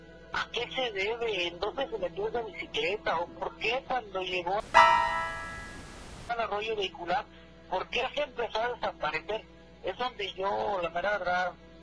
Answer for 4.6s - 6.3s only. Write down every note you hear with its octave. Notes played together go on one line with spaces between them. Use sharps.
E5 G#5 A#5 B5 D6 E6